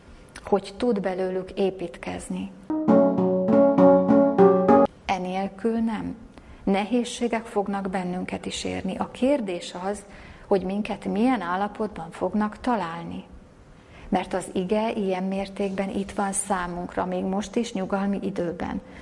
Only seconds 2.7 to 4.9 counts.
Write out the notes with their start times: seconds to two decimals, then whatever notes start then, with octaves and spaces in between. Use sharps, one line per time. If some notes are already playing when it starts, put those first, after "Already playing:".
Already playing: D#4
2.88 F#3 A3 C#4
3.18 F#3
3.48 A3 C#4
3.78 F#3 C#4
4.08 A3 C#4
4.38 F#3 G4
4.69 A#3 C#4 G#4